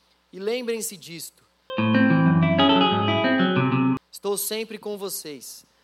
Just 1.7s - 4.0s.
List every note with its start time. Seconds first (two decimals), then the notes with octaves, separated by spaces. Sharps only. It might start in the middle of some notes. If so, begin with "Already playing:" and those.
Already playing: C5
1.78 A2
1.95 C4
2.10 E3
2.26 F#2
2.43 E4
2.58 C#4 G#4
2.69 A4
2.75 F#3
2.81 G#4
2.91 G#2
3.08 E4
3.24 C4
3.39 F#3
3.56 C3
3.72 C3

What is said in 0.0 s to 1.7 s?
E lembrem-se disto: